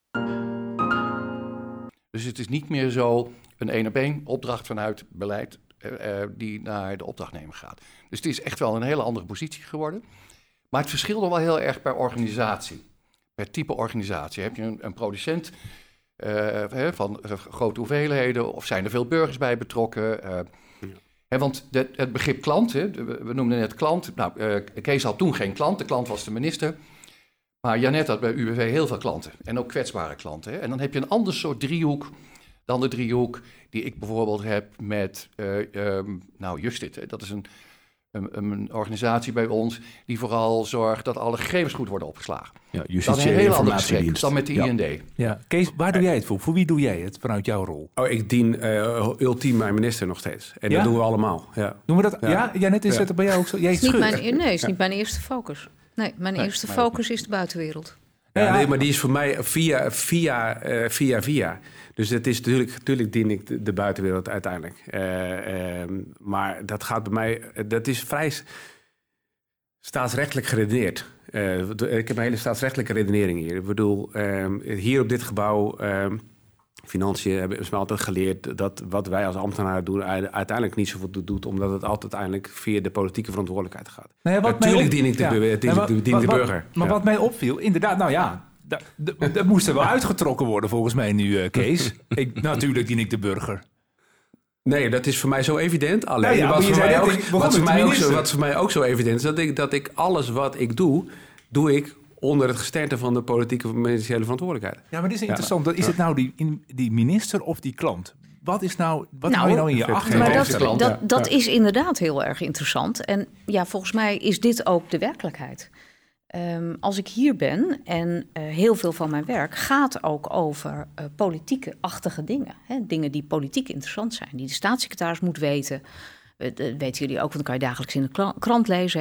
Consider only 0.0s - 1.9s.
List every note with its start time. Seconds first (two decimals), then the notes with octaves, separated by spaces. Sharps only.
0.15 A#2 G3 A#3 F6
0.79 A#2 F3 G#3 C4 D#6
0.91 F6